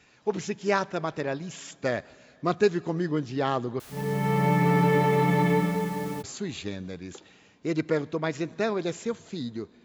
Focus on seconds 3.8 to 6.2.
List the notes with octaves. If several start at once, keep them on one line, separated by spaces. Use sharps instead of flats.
C#3 F3 G3 D4 A4